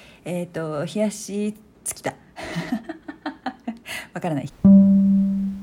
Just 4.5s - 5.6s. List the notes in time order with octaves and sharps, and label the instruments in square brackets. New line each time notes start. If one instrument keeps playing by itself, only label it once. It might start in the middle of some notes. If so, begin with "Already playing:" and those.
[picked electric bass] G3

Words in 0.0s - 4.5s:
えっ、と、冷やし尽きた。わからない。